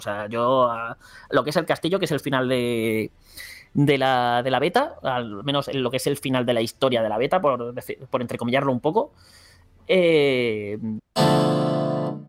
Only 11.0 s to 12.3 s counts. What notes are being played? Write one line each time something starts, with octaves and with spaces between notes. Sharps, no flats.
B2 D3 F3 A3 B3 E4